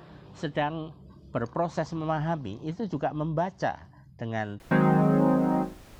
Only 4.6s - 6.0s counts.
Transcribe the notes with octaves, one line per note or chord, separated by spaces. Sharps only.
D#3 F#3 G#3 C4 D#4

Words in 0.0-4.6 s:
sedang berproses memahami, itu juga membaca dengan